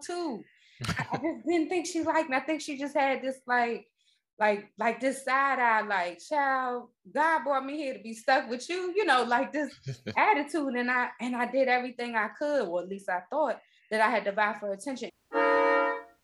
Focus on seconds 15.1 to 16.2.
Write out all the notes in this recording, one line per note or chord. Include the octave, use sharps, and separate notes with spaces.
A#3 C#4 D4 E4 G#4 A#4